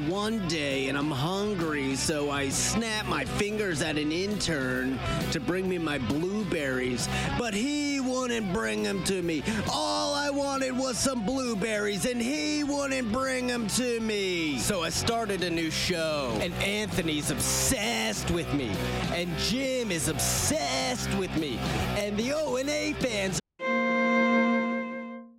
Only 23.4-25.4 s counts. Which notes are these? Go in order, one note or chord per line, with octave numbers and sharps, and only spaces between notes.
A#3 C5